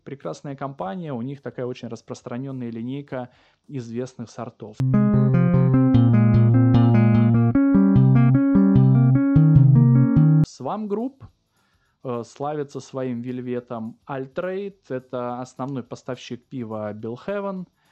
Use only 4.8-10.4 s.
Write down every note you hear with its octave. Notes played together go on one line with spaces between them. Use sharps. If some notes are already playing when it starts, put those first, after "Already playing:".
Already playing: C3
G#3
C3
F3
C3
C4
A#2
G#3
A#2
C4
A#2
G#3
A#2
A#3
C#4
G3
C3
A#3
C#4
G3
C3
A#3
C#4
D#3
C3
A#3
C#4
D#3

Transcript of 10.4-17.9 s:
Swam Group э, славится своим вельветом. Altrade– это основной поставщик пива Billhaven.